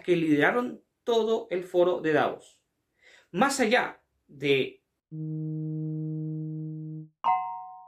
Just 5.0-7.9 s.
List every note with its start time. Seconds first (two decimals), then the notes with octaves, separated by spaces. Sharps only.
5.12 D#3
7.24 F#5 A#5 C6